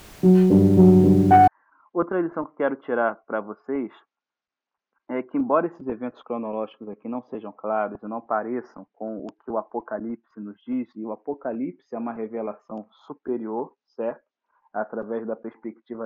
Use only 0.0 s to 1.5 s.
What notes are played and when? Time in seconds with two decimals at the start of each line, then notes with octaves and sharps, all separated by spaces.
0.23 F#3
0.50 G2
0.77 F#3
1.03 G2
1.31 F#5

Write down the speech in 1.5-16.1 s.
Outra lição que quero tirar para vocês é que, embora esses eventos cronológicos aqui não sejam claros e não pareçam com o que o Apocalipse nos diz, e o Apocalipse é uma revelação superior, certo? Através da perspectiva